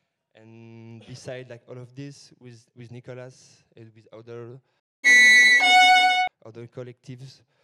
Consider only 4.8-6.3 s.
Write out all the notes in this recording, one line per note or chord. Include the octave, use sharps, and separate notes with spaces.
B6 C#7
F#5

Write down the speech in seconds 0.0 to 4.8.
and beside like all of this, with with Nicolas and with other